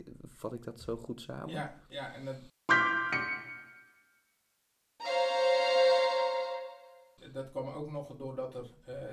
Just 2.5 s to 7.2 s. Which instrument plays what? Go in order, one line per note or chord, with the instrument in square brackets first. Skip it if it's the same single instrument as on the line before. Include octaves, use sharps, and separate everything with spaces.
[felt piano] C6 D6 F6 G6 B6
C#7
[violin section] C5 C#5 F5 A#5